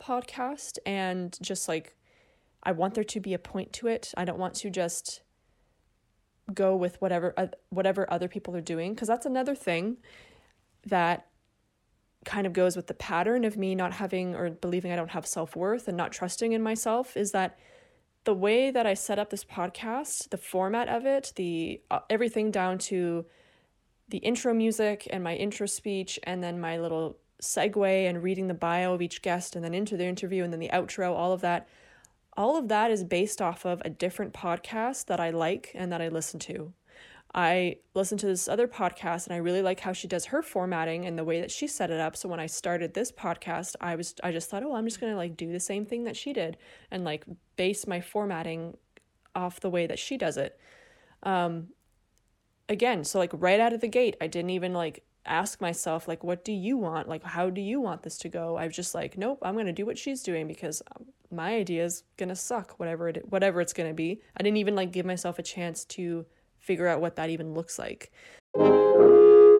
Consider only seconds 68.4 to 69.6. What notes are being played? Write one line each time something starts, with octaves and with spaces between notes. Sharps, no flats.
G#2 D#3 G3 C4 D#4 G#4 C5
C3 G3 A#3 D#4 F4 G#4